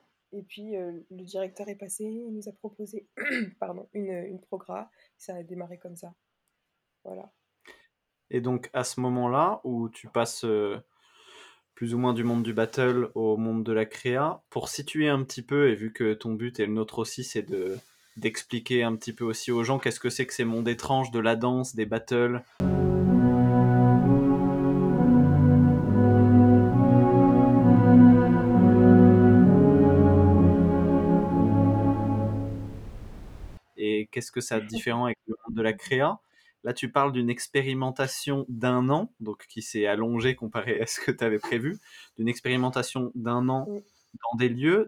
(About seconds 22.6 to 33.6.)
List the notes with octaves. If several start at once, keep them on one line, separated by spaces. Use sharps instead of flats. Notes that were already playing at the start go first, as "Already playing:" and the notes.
Already playing: F2 C#3 F#3
B2 F#3 B3
C#3 F#3 C#4
F#2 D3 F3 B3
G#2 F#3 B3
B2 F#3 C#4
A2 F3 B3
G#2 F#3 B3
F#2 D3 G#3 C#4
F2 F3 G#3 C#4
G#2 F3 A3 C#4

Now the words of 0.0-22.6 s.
et puis, le directeur est passé, il nous a proposé pardon, une, une progra. Ça a démarré comme ça. Voilà. Et donc, à ce moment-là, où tu passes plus ou moins du monde du battle au monde de la créa. Pour situer un petit peu, et vu que ton but et le nôtre aussi, c'est de d'expliquer un petit peu aussi aux gens qu'est-ce que c'est que ces mondes étranges de la danse, des battles,